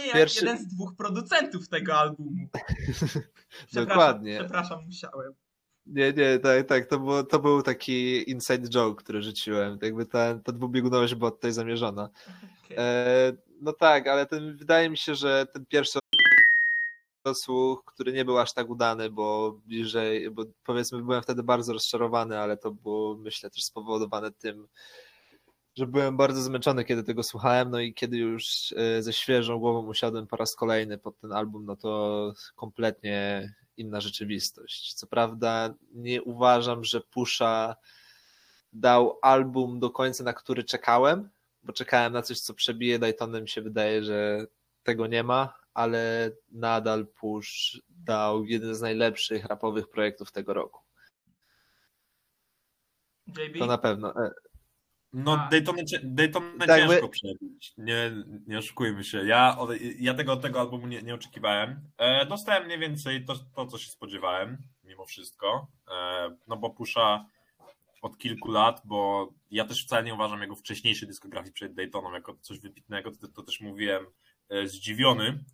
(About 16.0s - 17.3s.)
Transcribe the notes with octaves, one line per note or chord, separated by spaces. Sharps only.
G7
B6
G#6
B6
A#6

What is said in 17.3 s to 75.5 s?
odsłuch, który nie był aż tak udany, bo bliżej, bo powiedzmy byłem wtedy bardzo rozczarowany, ale to było myślę też spowodowane tym, że byłem bardzo zmęczony, kiedy tego słuchałem, no i kiedy już e, ze świeżą głową usiadłem po raz kolejny pod ten album, no to kompletnie inna rzeczywistość. Co prawda nie uważam, że Pusha dał album do końca, na który czekałem, bo czekałem na coś, co przebije Daytonem, się wydaje, że tego nie ma, ale nadal Push dał jeden z najlepszych rapowych projektów tego roku. JB? To na pewno. E, No. Daytona, Tak, ciężko my- przebić, nie, nie oszukujmy się. Ja, od- ja tego, tego albumu nie, nie oczekiwałem. E, dostałem mniej więcej to, to, co się spodziewałem, mimo wszystko. E, no bo Pusha od kilku lat, bo ja też wcale nie uważam jego wcześniejszej dyskografii przed Daytoną jako coś wybitnego, to, to też mówiłem zdziwiony,